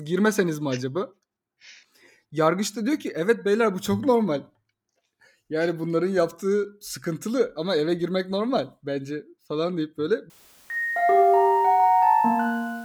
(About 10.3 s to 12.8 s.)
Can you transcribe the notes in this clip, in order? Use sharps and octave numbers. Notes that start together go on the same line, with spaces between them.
A#6
F5
G4
A#5
F#5
A#5
A5
A#3
F#6